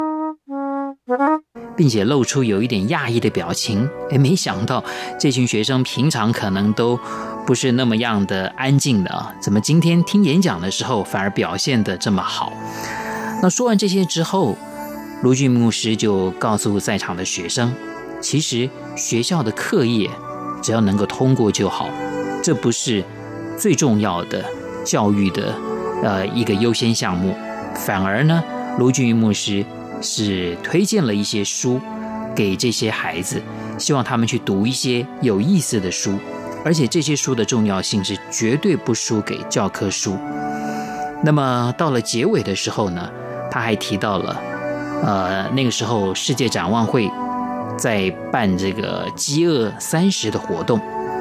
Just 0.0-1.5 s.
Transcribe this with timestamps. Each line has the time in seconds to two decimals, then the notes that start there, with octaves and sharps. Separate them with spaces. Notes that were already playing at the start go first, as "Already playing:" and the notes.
Already playing: D#4
0.48 C#4
1.07 B3
1.18 C#4
1.27 D#4